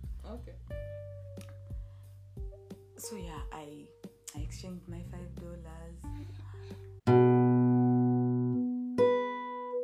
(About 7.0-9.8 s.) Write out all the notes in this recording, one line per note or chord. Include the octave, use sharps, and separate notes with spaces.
B2
B4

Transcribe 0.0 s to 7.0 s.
Okay. So yeah, I I exchanged my five dollars.